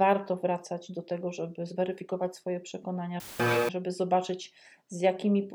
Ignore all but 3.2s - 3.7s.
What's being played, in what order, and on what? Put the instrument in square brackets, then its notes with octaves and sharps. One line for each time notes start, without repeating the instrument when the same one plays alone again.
[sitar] A#2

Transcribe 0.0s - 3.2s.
warto wracać do tego, żeby zweryfikować swoje przekonania,